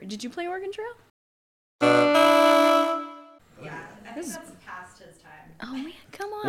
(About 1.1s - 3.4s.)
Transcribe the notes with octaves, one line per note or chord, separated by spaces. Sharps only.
B2 D4
E4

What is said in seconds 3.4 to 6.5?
Yeah, I think that's past his time. Oh man, come on.